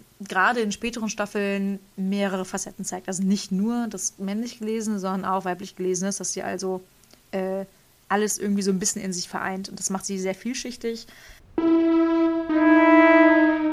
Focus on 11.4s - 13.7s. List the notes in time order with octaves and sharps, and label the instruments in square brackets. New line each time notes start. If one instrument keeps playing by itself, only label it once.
[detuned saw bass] E4
[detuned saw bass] D#4 [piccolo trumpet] E4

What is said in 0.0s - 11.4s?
gerade in späteren Staffeln mehrere Facetten zeigt. Also nicht nur das männlich Gelesene, sondern auch weiblich Gelesene, dass sie also äh, alles irgendwie so ein bisschen in sich vereint. Und das macht sie sehr vielschichtig.